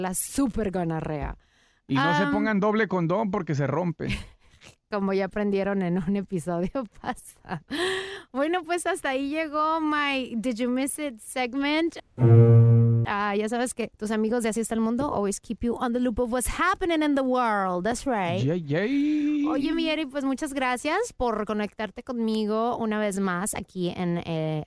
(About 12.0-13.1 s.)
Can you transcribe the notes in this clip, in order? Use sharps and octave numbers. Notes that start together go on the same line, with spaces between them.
A#2